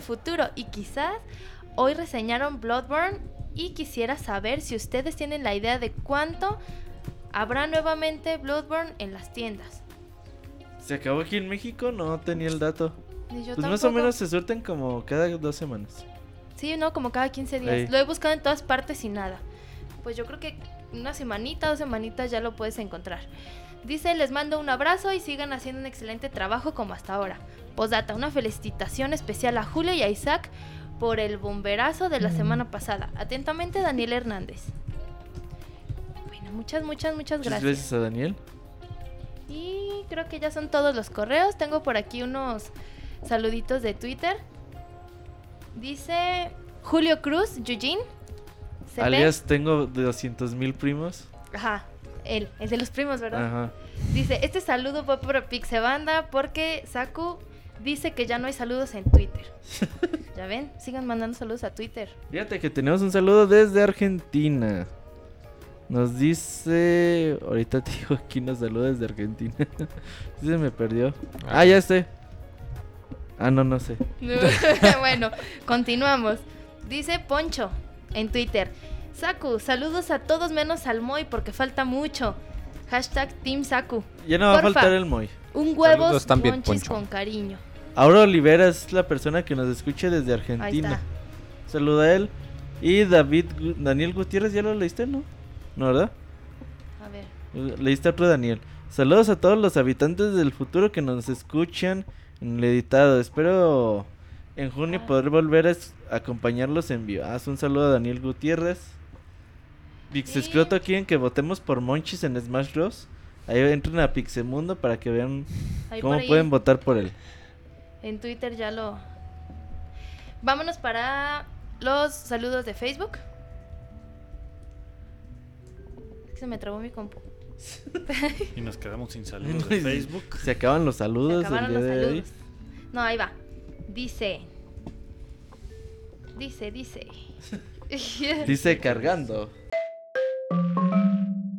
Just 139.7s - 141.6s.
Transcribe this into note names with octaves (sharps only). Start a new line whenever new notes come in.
E5
C5
F3
F#3
G3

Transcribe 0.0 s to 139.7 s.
futuro y quizás hoy reseñaron Bloodborne y quisiera saber si ustedes tienen la idea de cuánto habrá nuevamente Bloodborne en las tiendas. ¿Se acabó aquí en México? No tenía el dato. Pues más o menos se sueltan como cada dos semanas. Sí, no, como cada 15 días. Ey. Lo he buscado en todas partes y nada. Pues yo creo que una semanita, dos semanitas ya lo puedes encontrar. Dice, les mando un abrazo y sigan haciendo un excelente trabajo como hasta ahora. Postdata, una felicitación especial a Julio y a Isaac por el bomberazo de la semana pasada. Atentamente, Daniel Hernández. Bueno, muchas, muchas, muchas Muchas gracias. gracias a Daniel. Y creo que ya son todos los correos. Tengo por aquí unos saluditos de Twitter. Dice Julio Cruz, Eugene. Alias tengo 200 mil primos. Ajá, él, el de los primos, ¿verdad? Ajá. Dice, este saludo va para Pixebanda porque Saku dice que ya no hay saludos en Twitter. ya ven, sigan mandando saludos a Twitter. Fíjate que tenemos un saludo desde Argentina. Nos dice. Ahorita te digo quién nos saluda desde Argentina. Sí se me perdió. Ah, ya sé. Ah, no, no sé. bueno, continuamos. Dice Poncho en Twitter. Saku, saludos a todos menos al Moy porque falta mucho. Hashtag Team Saku. Ya no va a faltar el Moy. Un huevos Poncho. con cariño. Aura Olivera es la persona que nos escucha desde Argentina. Saluda a él. Y David, Daniel Gutiérrez, ¿ya lo leíste, no? ¿No, verdad? A ver. Leíste otro Daniel. Saludos a todos los habitantes del futuro que nos escuchan en el editado. Espero en junio Ah. poder volver a acompañarlos en vivo. Haz un saludo a Daniel Gutiérrez. Pixescroto quieren que votemos por Monchis en Smash Bros. Ahí entren a Pixemundo para que vean Ahí cómo pueden votar por él. En Twitter ya lo. Vámonos para los saludos de Facebook. Es que Se me trabó mi compu. Y nos quedamos sin saludos de Facebook. Se acaban los Se saludos acabaron del los día de hoy. saludos. No, ahí va. Dice. Dice, dice. Dice cargando.